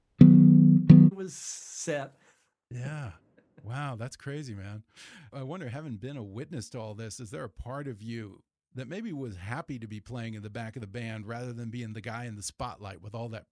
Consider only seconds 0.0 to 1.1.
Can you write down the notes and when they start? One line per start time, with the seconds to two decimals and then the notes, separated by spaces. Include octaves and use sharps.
0.21 D#3 F#3 B3
0.89 D#3 F#3 B3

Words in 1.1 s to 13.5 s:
was set. Yeah. Wow, that's crazy, man. I wonder, having been a witness to all this, is there a part of you that maybe was happy to be playing in the back of the band rather than being the guy in the spotlight with all that